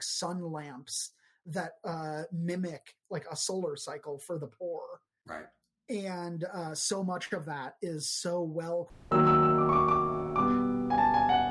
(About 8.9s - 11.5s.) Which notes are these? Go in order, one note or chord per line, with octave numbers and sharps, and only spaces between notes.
D#3 F#3 A#3 E6
E6
E6
D6
C#6
D6
D6
B2 G3 B3 D6
G#5
A5
G#5
F#5